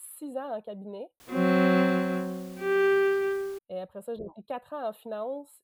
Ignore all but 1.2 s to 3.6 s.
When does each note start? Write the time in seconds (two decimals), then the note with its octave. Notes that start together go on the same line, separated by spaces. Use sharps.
1.31 F#3 C4
2.60 G4